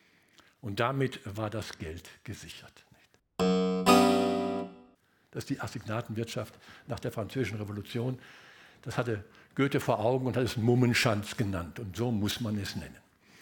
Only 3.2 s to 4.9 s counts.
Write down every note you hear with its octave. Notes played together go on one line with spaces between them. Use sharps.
F#2
G2 F#3 G3 B3 C#4 D#6